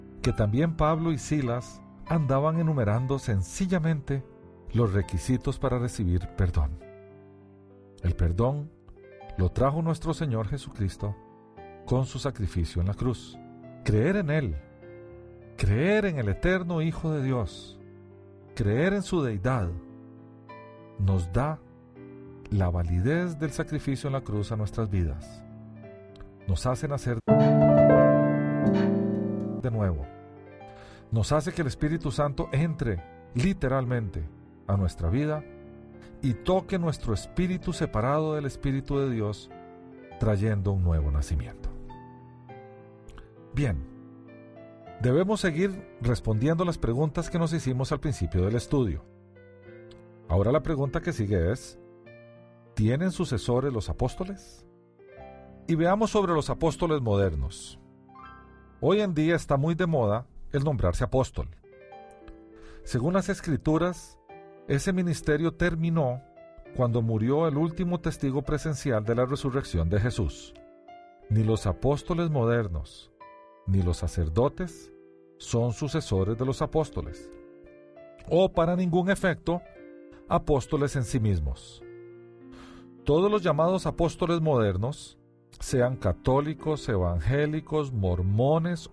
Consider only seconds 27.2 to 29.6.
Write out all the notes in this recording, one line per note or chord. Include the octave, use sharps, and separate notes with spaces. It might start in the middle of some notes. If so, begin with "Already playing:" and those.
D3 A3 E5
E5
D5
E5
C5
D5
A2 G3